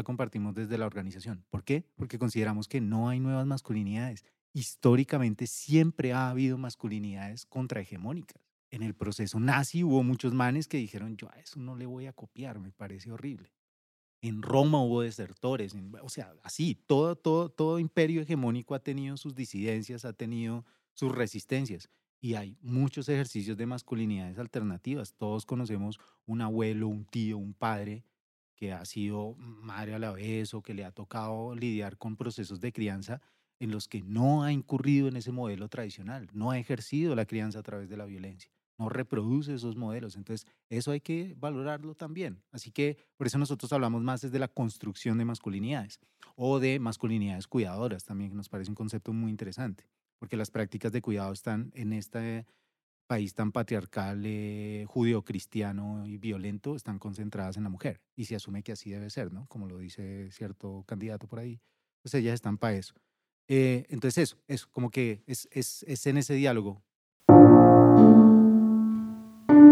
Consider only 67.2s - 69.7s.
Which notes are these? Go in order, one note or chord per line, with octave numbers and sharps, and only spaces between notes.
A#1
A3
D4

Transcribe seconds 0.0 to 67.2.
compartimos desde la organización. ¿Por qué? Porque consideramos que no hay nuevas masculinidades. Históricamente siempre ha habido masculinidades contrahegemónicas. En el proceso nazi hubo muchos manes que dijeron, yo a eso no le voy a copiar, me parece horrible. En Roma hubo desertores, o sea, así, todo, todo, todo imperio hegemónico ha tenido sus disidencias, ha tenido sus resistencias. Y hay muchos ejercicios de masculinidades alternativas. Todos conocemos un abuelo, un tío, un padre que ha sido madre a la vez o que le ha tocado lidiar con procesos de crianza en los que no ha incurrido en ese modelo tradicional, no ha ejercido la crianza a través de la violencia, no reproduce esos modelos. Entonces, eso hay que valorarlo también. Así que por eso nosotros hablamos más desde la construcción de masculinidades o de masculinidades cuidadoras también, nos parece un concepto muy interesante porque las prácticas de cuidado están en este país tan patriarcal, eh, judío-cristiano y violento, están concentradas en la mujer. Y se asume que así debe ser, ¿no? Como lo dice cierto candidato por ahí, pues ellas están para eso. Eh, entonces eso, es como que es, es, es en ese diálogo